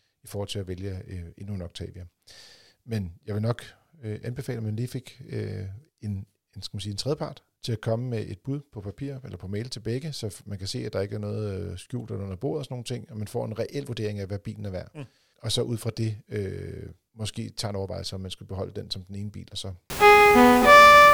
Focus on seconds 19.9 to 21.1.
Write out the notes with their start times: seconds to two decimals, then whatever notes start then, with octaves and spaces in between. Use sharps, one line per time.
20.01 G#4
20.35 B3
20.65 D5